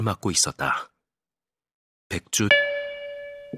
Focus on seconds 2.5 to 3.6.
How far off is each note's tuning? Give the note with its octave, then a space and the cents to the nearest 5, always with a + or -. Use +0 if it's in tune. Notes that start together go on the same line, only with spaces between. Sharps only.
D5 -40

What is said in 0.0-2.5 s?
맞고 있었다. 백주